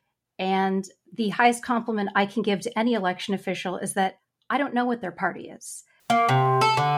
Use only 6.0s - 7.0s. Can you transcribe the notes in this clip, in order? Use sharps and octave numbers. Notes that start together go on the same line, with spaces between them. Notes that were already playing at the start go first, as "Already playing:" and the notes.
A#3
C3
A4
D3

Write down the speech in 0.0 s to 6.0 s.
And the highest compliment I can give to any election official is that I don't know what their party is.